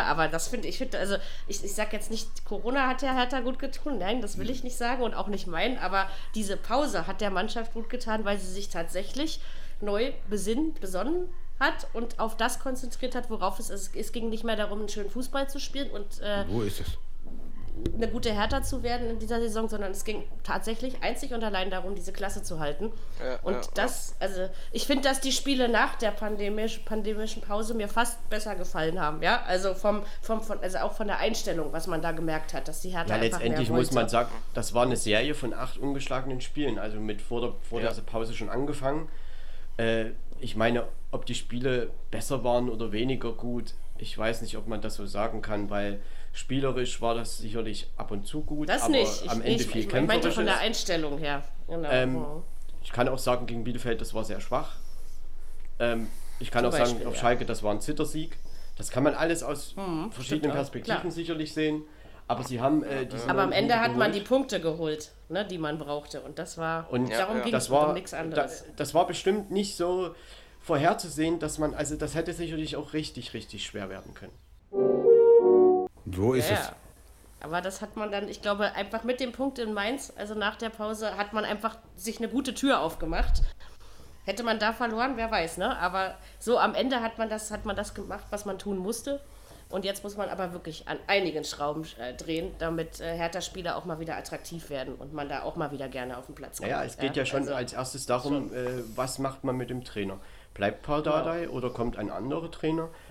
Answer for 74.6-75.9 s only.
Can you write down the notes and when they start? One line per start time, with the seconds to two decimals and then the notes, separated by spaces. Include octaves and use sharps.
74.73 D2 C#3 G3 B3 G4
75.06 A#4
75.40 A#2 G3 A#3 D4 F#4